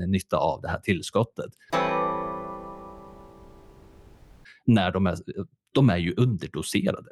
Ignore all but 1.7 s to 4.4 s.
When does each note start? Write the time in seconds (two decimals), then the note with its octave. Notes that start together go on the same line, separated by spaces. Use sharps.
1.73 E3 G3 A3 C4 B4 C#5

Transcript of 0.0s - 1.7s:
en nytta av det här tillskottet?